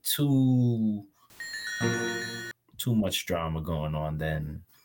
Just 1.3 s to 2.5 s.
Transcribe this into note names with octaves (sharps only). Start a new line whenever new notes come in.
A#6
A6
F#6
A#2 F#3 A#3 F4 A#4 F#6
A6
A#6
A6